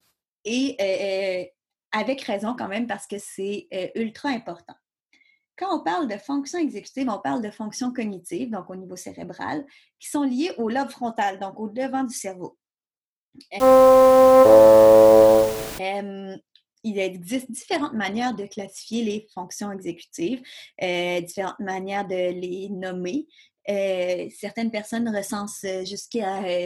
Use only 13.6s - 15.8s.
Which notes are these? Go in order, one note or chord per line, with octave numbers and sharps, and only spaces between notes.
C4
A2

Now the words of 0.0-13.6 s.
Et euh, avec raison quand même, parce que c'est ultra important. Quand on parle de fonctions exécutives, on parle de fonctions cognitives, donc au niveau cérébral, qui sont liées au lobe frontal, donc au devant du cerveau